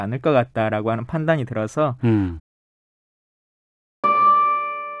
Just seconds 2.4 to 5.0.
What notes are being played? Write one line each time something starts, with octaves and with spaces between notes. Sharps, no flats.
D5